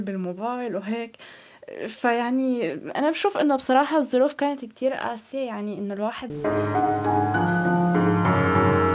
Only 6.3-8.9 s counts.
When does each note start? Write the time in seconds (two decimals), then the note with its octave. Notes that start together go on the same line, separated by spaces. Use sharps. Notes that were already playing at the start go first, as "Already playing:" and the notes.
Already playing: D3
6.44 G#2 D#5
6.75 G#2 F#5
7.04 G#2 G#5
7.34 F3 F#6
7.65 F3
7.94 G#2
8.25 F#2
8.55 F#2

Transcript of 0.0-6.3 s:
بالموبايل وهيك. فيعني أنا بشوف إنه بصراحة الظروف كانت كتير قاسية يعني إنه الواحد